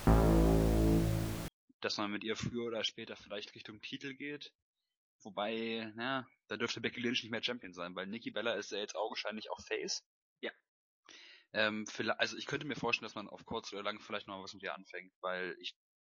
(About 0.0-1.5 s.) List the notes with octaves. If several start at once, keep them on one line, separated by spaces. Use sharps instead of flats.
A1